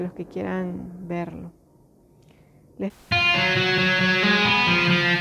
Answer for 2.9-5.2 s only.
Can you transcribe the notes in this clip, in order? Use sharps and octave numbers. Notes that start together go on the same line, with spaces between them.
F4
F#3
F#3
F#3
F#3
G#3
B3
F3
F3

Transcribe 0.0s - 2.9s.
los que quieran verlo. Les